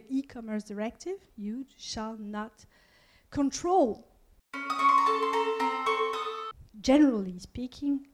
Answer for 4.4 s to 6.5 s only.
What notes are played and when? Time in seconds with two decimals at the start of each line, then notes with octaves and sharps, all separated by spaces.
4.54 C#4
4.70 D#6
4.79 C#4 C#6
4.89 C6
4.98 A#5
5.06 A4 A5
5.22 C6
5.33 A4 A#5
5.60 C4 A#5
5.86 A4 C#6
6.13 A4 D#6